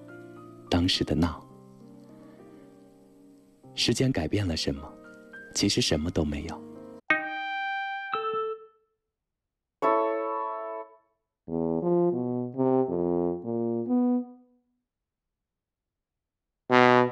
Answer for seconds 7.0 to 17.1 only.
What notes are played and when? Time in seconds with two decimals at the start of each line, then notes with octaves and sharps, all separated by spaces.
7.10 D#4 G5
8.14 A4 E6
9.82 E4 A4 C#5
11.48 E2
11.82 F3
12.12 B2
12.56 C3
12.89 F2
13.44 A#2
13.87 B3
16.70 B2